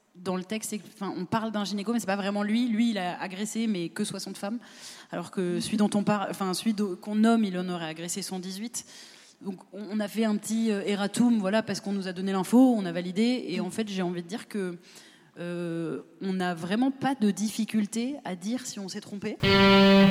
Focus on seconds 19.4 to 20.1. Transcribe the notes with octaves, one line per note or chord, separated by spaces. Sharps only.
G3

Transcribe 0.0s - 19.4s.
dans le texte, on parle d'un gynéco, mais c'est pas vraiment lui. Lui, il a agressé, mais que 60 femmes, alors que celui dont on parle, enfin, celui qu'on nomme, il en aurait agressé 118. Donc, on a fait un petit euh, erratum, voilà, parce qu'on nous a donné l'info, on a validé, et en fait, j'ai envie de dire que euh, on n'a vraiment pas de difficulté à dire si on s'est trompé.